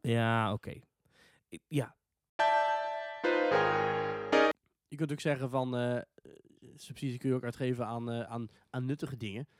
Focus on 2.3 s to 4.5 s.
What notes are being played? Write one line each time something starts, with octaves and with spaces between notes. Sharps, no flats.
D5 E5 A5 G6
D#4 F4 B4 C5
G#1 G#4 A#4 C#5 G5
C#4 D#4 G#4 A#4 D5 D#5